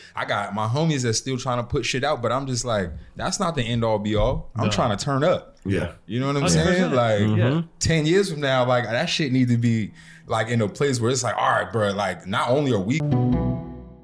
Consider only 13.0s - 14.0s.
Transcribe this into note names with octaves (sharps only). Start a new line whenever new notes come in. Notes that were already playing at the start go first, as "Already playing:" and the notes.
Already playing: D3
B2 B3
B1 E3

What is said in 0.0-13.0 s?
I got my homies that still trying to put shit out, but I'm just like, that's not the end all be all. I'm No. trying to turn up. Yeah. You know what I'm 100%. saying? Like, Yeah. Mm-hmm. 10 years from now, like, that shit need to be like in a place where it's like, all right, bro, like, not only are we